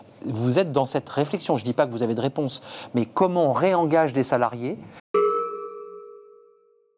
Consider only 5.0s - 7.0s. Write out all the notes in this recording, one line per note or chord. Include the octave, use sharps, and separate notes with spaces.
G#4 A#4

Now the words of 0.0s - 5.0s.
vous êtes dans cette réflexion. Je ne dis pas que vous avez de réponse, mais comment on réengage des salariés